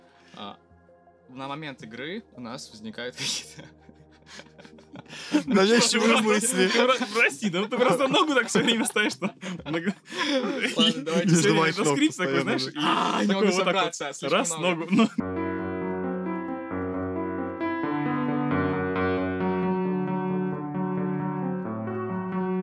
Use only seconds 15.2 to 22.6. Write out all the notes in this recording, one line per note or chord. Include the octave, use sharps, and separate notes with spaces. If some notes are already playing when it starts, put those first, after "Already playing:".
Already playing: F#2
E4
F#2
F#3
C4
E4
C4
F#2
F#2
E4
C4
E4
D3
B3
D3
F#2
F#2
F#2
F#2
F#3
F#3
D3
F#3
D3
D3
F#3
D3
F#3
C4
A2
F#4
F#3
F#3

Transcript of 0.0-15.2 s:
А, на момент игры у нас возникают какие-то... Навязчивые мысли. Прости, да ты просто ногу так все время ставишь, что... Ладно, давайте. Время моих это скрипт такой, знаешь, А, не могу вот так собраться, Раз, ногу, ну,